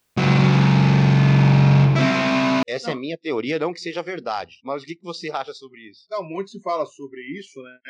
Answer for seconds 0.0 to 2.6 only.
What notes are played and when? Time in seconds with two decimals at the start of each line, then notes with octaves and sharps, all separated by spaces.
0.17 C#2 F#3
1.95 C4 E4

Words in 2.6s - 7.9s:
Essa não. é a minha teoria, não que seja verdade. Mas o que, que você acha sobre isso? Não, muito se fala sobre isso, né?